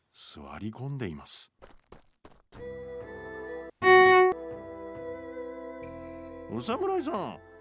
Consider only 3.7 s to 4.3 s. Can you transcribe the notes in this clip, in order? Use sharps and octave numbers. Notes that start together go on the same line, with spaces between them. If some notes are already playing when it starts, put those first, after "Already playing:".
F#4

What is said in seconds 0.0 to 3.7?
座り込んでいます。